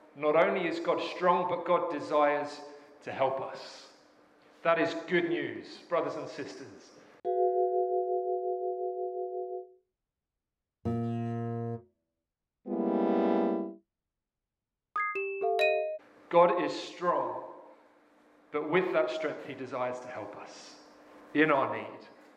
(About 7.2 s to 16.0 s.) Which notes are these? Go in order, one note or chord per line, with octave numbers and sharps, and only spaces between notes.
F#4 G#4 B4 F5
A#2
G3 G#3 A#3 B3 C#4 E4
D#6 G#6 C7
G4 E7
G4 A4 F5
D#5 D#7